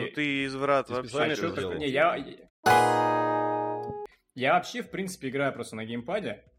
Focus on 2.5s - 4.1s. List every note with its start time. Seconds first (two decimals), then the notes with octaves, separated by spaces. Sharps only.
2.66 A#2 D#4 G#4 B4 F#5 C6